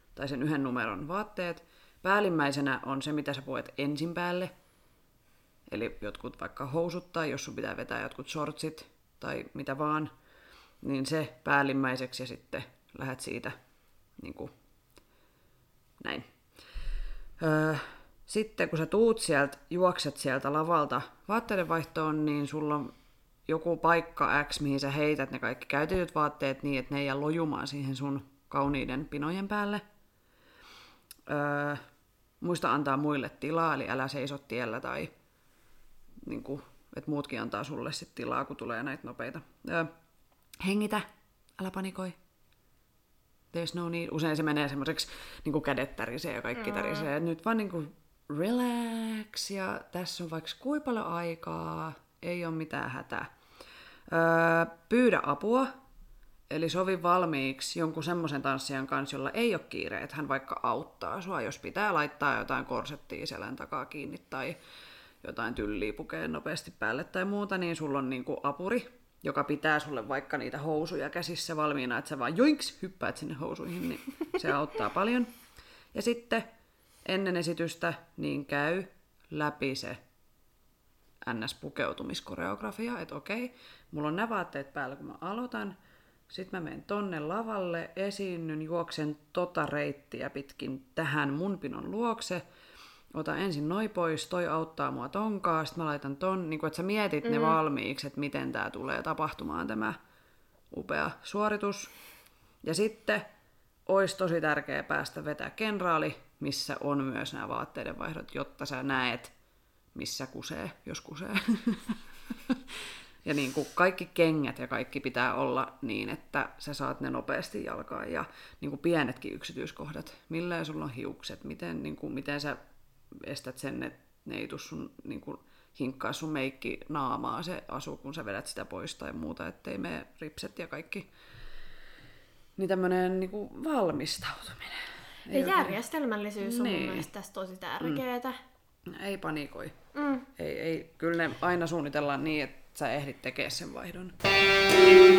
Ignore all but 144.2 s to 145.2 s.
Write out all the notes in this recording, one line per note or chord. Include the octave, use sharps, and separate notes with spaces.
G4 D5
E4 F#4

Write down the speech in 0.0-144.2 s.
tai sen yhden numeron vaatteet. Päällimmäisenä on se, mitä sä puet ensin päälle. Eli jotkut vaikka housut tai jos sun pitää vetää jotkut shortsit tai mitä vaan, niin se päällimmäiseksi ja sitten lähdet siitä niin kuin, näin. Öö, sitten kun sä tuut sieltä, juokset sieltä lavalta vaatteiden vaihtoon, niin sulla on joku paikka X, mihin sä heität ne kaikki käytetyt vaatteet niin, että ne ei jää lojumaan siihen sun kauniiden pinojen päälle– Öö, muista antaa muille tilaa, eli älä seiso tiellä tai niin kuin, että muutkin antaa sulle sit tilaa, kun tulee näitä nopeita. Öö, hengitä, älä panikoi. There's no need. Usein se menee semmoiseksi niin kädet tärisee ja kaikki mm. tärisee. Nyt vaan niin kuin relax ja tässä on vaikka kuinka paljon aikaa, ei ole mitään hätää. Öö, pyydä apua, Eli sovi valmiiksi jonkun semmoisen tanssijan kanssa, jolla ei ole kiire, että hän vaikka auttaa sua, jos pitää laittaa jotain korsettia selän takaa kiinni tai jotain tylliä pukea nopeasti päälle tai muuta, niin sulla on niinku apuri, joka pitää sulle vaikka niitä housuja käsissä valmiina, että sä vaan joinks hyppäät sinne housuihin, niin se auttaa paljon. Ja sitten ennen esitystä niin käy läpi se NS-pukeutumiskoreografia, että okei, mulla on nämä vaatteet päällä, kun mä aloitan, sitten mä menen tonne lavalle, esiinnyn, juoksen tota reittiä pitkin tähän mun pinon luokse. Otan ensin noi pois, toi auttaa mua tonkaa, sitten mä laitan ton, niin kun, että sä mietit mm. ne valmiiksi, että miten tämä tulee tapahtumaan tämä upea suoritus. Ja sitten olisi tosi tärkeää päästä vetää kenraali, missä on myös nämä vaatteiden vaihdot, jotta sä näet, missä kusee, jos kusee. Ja niin kuin kaikki kengät ja kaikki pitää olla niin, että sä saat ne nopeasti jalkaan. Ja niin kuin pienetkin yksityiskohdat. Millä sulla on hiukset, miten, niin kuin, miten sä estät sen, että ne ei tuu sun niin kuin, hinkkaa sun meikki naamaa se asu, kun sä vedät sitä pois tai muuta, ettei mene ripset ja kaikki. Niin tämmöinen niin kuin valmistautuminen. Ei ja järjestelmällisyys on niin. mun mielestä tässä tosi tärkeää. Mm. Ei panikoi. Mm. Ei, ei, kyllä ne aina suunnitellaan niin, että sä ehdit tekemään sen vaihdon.